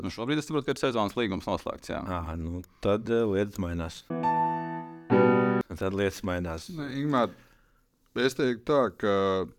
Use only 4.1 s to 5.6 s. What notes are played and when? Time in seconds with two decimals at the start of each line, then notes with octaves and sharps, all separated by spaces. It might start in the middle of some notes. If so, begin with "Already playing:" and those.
Already playing: E3 B3
4.23 A5
5.10 B2 G3 B3